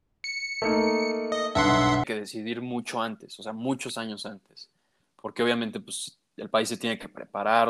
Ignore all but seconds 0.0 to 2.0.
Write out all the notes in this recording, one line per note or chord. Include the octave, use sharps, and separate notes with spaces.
C#7
A3 A#3 D#4
D#5
B1 G2 D3 E5 F#5 C6